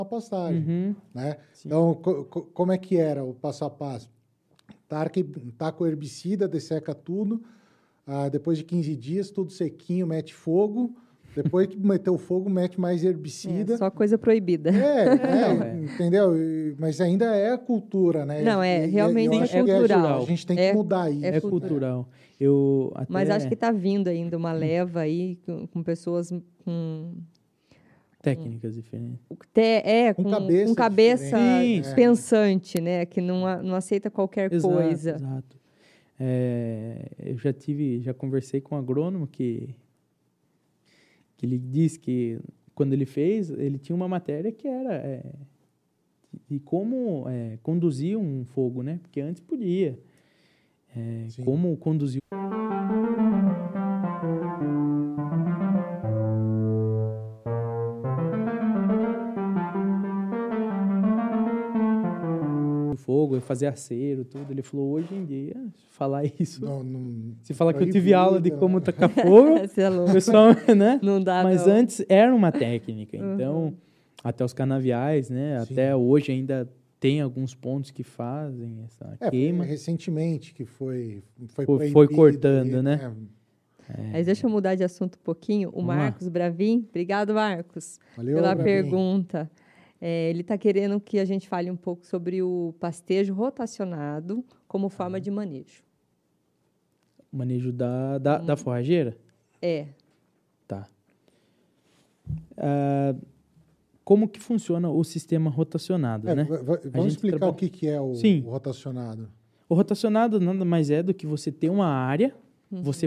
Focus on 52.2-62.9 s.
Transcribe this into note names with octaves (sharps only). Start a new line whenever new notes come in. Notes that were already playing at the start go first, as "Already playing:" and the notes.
G3
A3
G3
A3
A#3
A3
G3
F3
G3
F3
E3
F3
D3
D3
E3
F3
G3
F3
A2
A#2
C3
E3
A3
A#3
A3
G3
A3
A3
A#3
G3
F3
G3
G3
A#3
A3
G3
G3
A3
A#3
A3
A#3
A3
F3
E3
D3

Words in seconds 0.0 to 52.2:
pastagem. Uhum. né? Sim. Então, co- co- como é que era o passo a passo? Taca, taca o herbicida, desseca tudo, ah, depois de 15 dias, tudo sequinho, mete fogo, depois que meteu fogo, mete mais herbicida. É, só coisa proibida. É, é, é. entendeu? E- Mas ainda é a cultura, né? Não, é, E- e- realmente é que cultural. A gente tem que É- mudar isso. é É, cultural. Eu até... Mas acho que está vindo ainda uma leva aí com, com pessoas com Técnicas diferentes. te- é, Com com, cabeça com cabeça pensante, né? Que não, a- não aceita qualquer Exato, coisa. Exato. É, eu já tive, já conversei com um agrônomo que, que ele disse que quando ele fez, ele tinha uma matéria que era é, de como é, conduzir um fogo, né? Porque antes podia. é, como conduzir